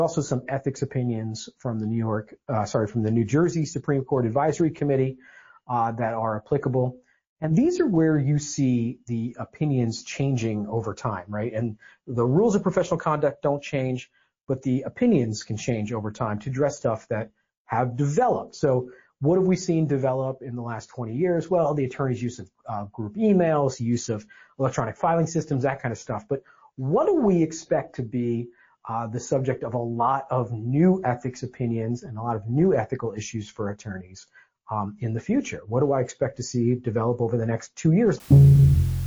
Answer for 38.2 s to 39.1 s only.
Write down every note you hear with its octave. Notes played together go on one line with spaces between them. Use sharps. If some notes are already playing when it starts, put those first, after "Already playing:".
E2 C#3 C#4
F1
F1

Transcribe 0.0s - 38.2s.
also some ethics opinions from the New York, uh, sorry, from the New Jersey Supreme Court Advisory Committee uh, that are applicable. And these are where you see the opinions changing over time, right? And the rules of professional conduct don't change, but the opinions can change over time to address stuff that have developed. So what have we seen develop in the last 20 years? Well, the attorney's use of uh, group emails, use of electronic filing systems, that kind of stuff. But what do we expect to be uh, the subject of a lot of new ethics opinions and a lot of new ethical issues for attorneys um, in the future? What do I expect to see develop over the next two years,